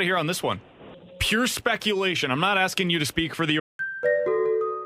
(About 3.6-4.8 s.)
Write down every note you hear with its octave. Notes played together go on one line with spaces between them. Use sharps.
G6
B4 D5 A#6
F#4 A4
A4
D#6